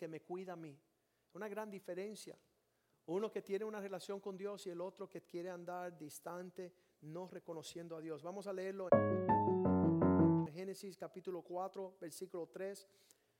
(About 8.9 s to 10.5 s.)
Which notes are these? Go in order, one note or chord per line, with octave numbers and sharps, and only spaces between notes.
G#2 C#5
F#3
G#2 A5
F#3
F#2
E3
F#2
E3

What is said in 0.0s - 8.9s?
que me cuida a mí. Una gran diferencia. Uno que tiene una relación con Dios y el otro que quiere andar distante, no reconociendo a Dios. Vamos a leerlo